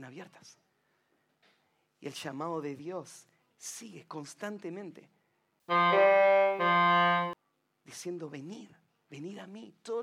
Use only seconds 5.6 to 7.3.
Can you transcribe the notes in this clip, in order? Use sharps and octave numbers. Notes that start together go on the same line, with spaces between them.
F3
G3
F3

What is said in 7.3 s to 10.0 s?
diciendo, venid, venid a mí. Todos